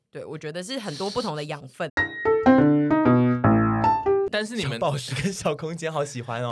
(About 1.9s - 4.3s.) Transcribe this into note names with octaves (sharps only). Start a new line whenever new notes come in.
A#6
A4
C4
D3
D#4
B2
A1
A5
G4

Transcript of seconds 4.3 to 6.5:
但是你们宝石跟小空间好喜欢哦。